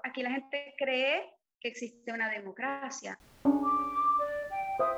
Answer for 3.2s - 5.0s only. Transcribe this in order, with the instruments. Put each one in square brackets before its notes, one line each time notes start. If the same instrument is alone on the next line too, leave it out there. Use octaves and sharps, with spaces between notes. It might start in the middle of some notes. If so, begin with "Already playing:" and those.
[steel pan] C#4 D4
[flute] D6
D5
G5
[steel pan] C5 E5 [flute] D#6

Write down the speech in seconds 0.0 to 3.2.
Aquí la gente cree que existe una democracia.